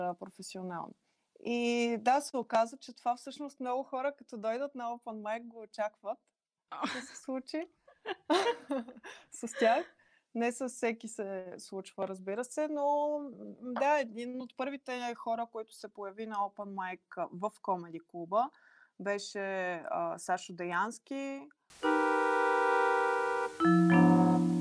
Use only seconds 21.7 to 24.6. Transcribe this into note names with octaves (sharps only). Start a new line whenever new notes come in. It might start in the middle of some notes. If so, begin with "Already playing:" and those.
D#4 G4 A#4 B4
F3 E4 E6
G#2 F3 F#3 B3 D4